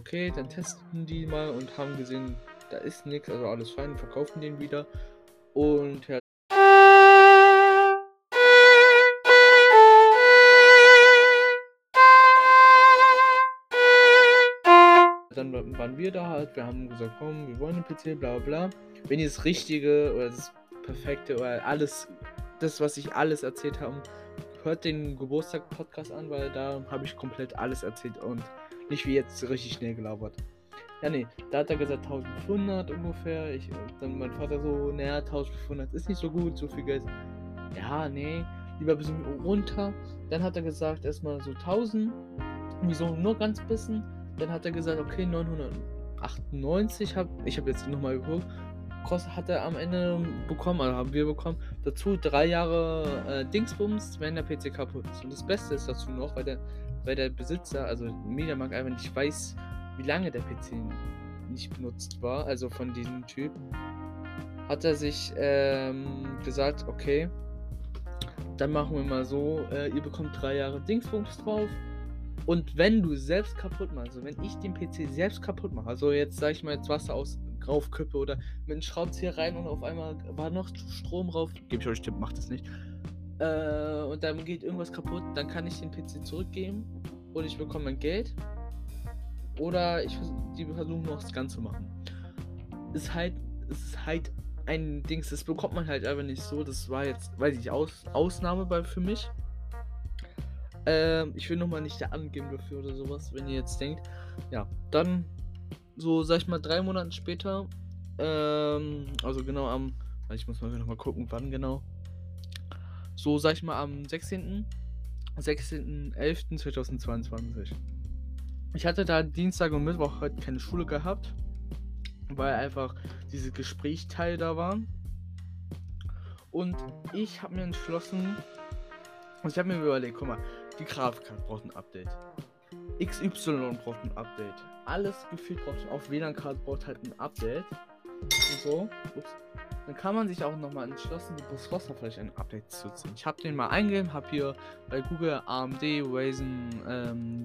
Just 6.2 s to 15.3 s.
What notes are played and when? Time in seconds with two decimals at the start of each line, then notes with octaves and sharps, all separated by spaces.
6.56 G4
8.37 B4
9.27 B4
9.72 A4
10.16 B4
11.96 C5
12.41 C5
13.76 B4
14.66 F4